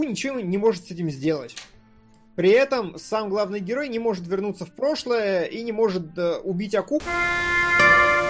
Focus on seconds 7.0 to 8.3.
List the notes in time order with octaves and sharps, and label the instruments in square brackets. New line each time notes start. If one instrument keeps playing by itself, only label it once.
[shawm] F4
[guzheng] D5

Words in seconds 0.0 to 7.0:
ничего не может с этим сделать. При этом сам главный герой не может вернуться в прошлое и не может э, убить Аку,